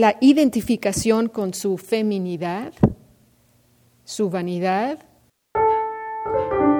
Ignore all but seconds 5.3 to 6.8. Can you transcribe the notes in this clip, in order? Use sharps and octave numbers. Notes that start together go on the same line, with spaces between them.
A4
A4
C5
G4
D4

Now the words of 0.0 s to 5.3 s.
la identificación con su feminidad, su vanidad